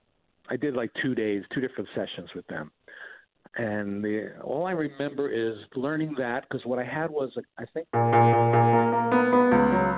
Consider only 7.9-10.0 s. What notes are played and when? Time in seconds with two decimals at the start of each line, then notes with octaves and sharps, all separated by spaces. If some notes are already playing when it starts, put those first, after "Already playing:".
7.93 A#2
8.13 A#2
8.33 A#2
8.53 A#2
8.73 A#3
8.92 A#3
9.12 B3
9.33 B3
9.52 C#2
9.72 F#3